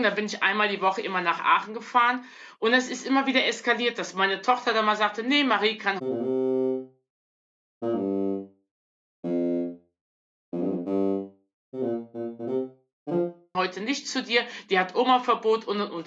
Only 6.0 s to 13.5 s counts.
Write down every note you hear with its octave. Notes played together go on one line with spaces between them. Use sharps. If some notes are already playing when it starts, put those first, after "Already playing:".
C3
A#2
C3
A#2
G2
F2
F2
G2
F2
G2
C3
A#2
A#2
A#2
C3
D3
F3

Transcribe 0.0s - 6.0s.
Da bin ich einmal die Woche immer nach Aachen gefahren. Und es ist immer wieder eskaliert, dass meine Tochter dann mal sagte, nee, Marie kann